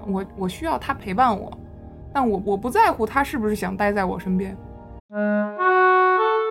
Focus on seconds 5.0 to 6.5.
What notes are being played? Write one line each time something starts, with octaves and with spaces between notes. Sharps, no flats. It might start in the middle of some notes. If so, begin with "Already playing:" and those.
G#3
F#4
A4